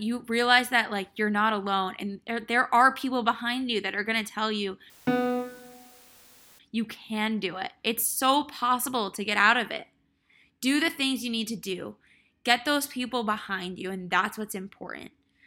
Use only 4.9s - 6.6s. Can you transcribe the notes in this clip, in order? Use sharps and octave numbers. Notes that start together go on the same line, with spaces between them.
B3